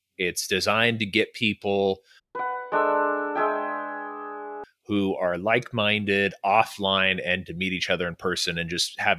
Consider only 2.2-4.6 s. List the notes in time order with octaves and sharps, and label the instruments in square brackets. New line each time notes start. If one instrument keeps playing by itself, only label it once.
[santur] B4 F#5
G#3 D4 A4 E6
G#3 G#4 E5 G5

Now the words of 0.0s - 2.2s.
It's designed to get people